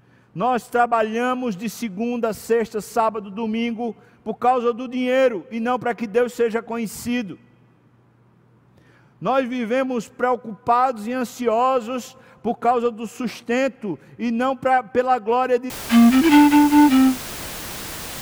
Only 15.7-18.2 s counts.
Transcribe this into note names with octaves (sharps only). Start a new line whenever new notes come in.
A#3
C4
E4
D4
D4
D4
C4